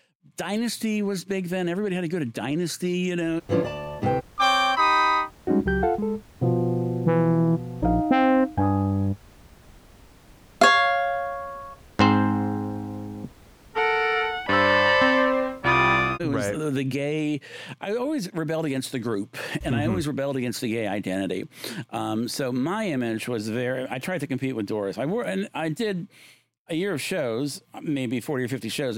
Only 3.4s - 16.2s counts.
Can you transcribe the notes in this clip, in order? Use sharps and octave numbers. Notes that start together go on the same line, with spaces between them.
D3 E3 F3 C#4 D4
D2 D5 A5
D2 C3 E3 A3 G5
C4 C#5 G5 D6
D#4 G4 B5 D#6
G3 G#3 C#4 D#4 F#4
C#2 F#3 G4 G6
F4 A4 F5 F#5
G#3 A4
B2 F3
E3
A#1 D#4 F5
C4
G2 G#5 D#6
C#5 F5
G#2 C4 C5
A4 A#4 F#5
G2 A4 C5 D5 B5 E6
C4
C2 G3 F4 D5 D#6